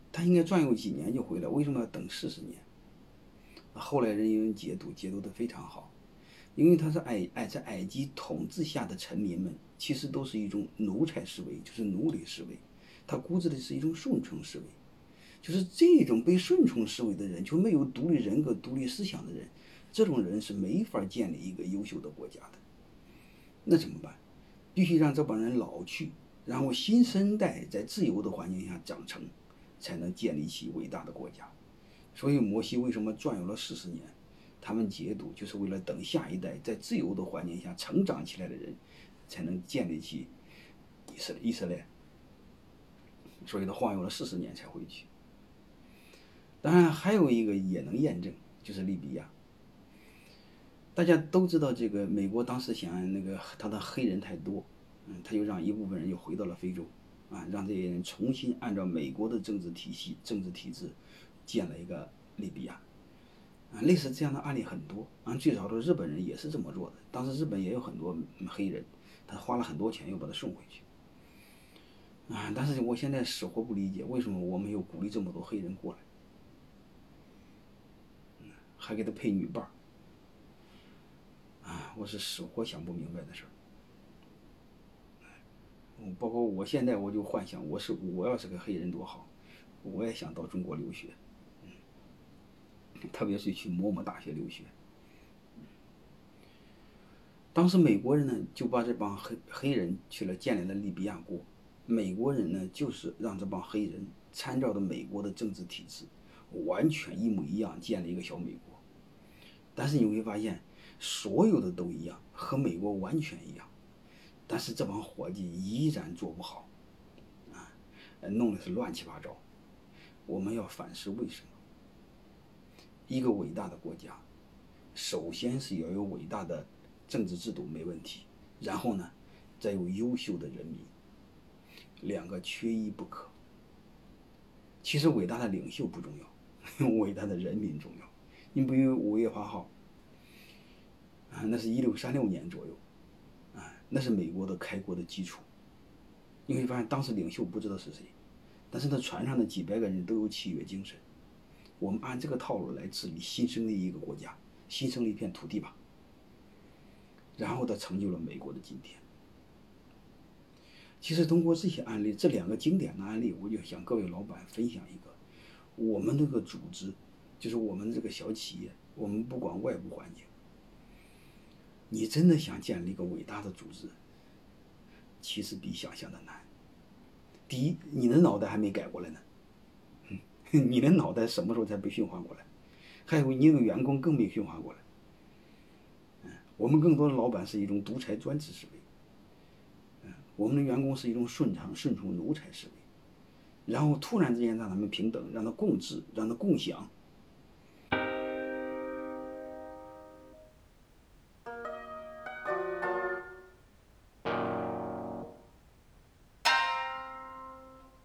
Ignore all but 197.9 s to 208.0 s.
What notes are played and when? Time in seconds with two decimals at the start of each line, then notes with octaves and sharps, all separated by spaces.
197.92 C4 D#4 G4 A#4
201.46 A#3
201.65 D#5
202.26 F#5
202.45 F3 F#4 D5 D#6
202.82 F#3 A#3 F4 A5
204.25 F#2 A#2 D#3
206.45 C4 F5 A#5 G6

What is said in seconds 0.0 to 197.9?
他应该转悠几年就回来，为什么要等四十年？后来人有人解读，解读的非常好，因为他是埃埃在埃及统治下的臣民们，其实都是一种奴才思维，就是奴隶思维，他骨子里是一种顺从思维，就是这种被顺从思维的人，就没有独立人格、独立思想的人，这种人是没法建立一个优秀的国家的。那怎么办？必须让这帮人老去，然后新生代在自由的环境下长成。才能建立起伟大的国家，所以摩西为什么转悠了四十年？他们解读就是为了等下一代在自由的环境下成长起来的人，才能建立起以色列。以色列，所以他晃悠了四十年才回去。当然，还有一个也能验证，就是利比亚。大家都知道，这个美国当时想那个他的黑人太多，嗯，他就让一部分人又回到了非洲。啊，让这些人重新按照美国的政治体系、政治体制建了一个利比亚。啊，类似这样的案例很多。啊，最早的日本人也是这么做的。当时日本也有很多黑人，他花了很多钱又把他送回去。啊，但是我现在死活不理解，为什么我们又鼓励这么多黑人过来？还给他配女伴儿。啊，我是死活想不明白的事儿。嗯，包括我现在我就幻想，我是我要是个黑人多好，我也想到中国留学，特别是去某某大学留学。当时美国人呢就把这帮黑黑人去了建立了利比亚国，美国人呢就是让这帮黑人参照的美国的政治体制，完全一模一样建了一个小美国。但是你会发现，所有的都一样，和美国完全一样。但是这帮伙计依然做不好，啊，弄的是乱七八糟。我们要反思为什么？一个伟大的国家，首先是要有伟大的政治制度没问题，然后呢，再有优秀的人民，两个缺一不可。其实伟大的领袖不重要， 伟大的人民重要。你比如五月八号，啊，那是一六三六年左右。那是美国的开国的基础。你会发现，当时领袖不知道是谁，但是他船上的几百个人都有契约精神。我们按这个套路来治理新生的一个国家，新生的一片土地吧。然后他成就了美国的今天。其实通过这些案例，这两个经典的案例，我就想各位老板分享一个：我们这个组织，就是我们这个小企业，我们不管外部环境。你真的想建立一个伟大的组织，其实比想象的难。第一，你的脑袋还没改过来呢，你的脑袋什么时候才被驯化过来？还有你那个员工更没驯化过来。嗯，我们更多的老板是一种独裁专制思维。嗯，我们的员工是一种顺从顺从奴才思维，然后突然之间让他们平等，让他共治，让他共享，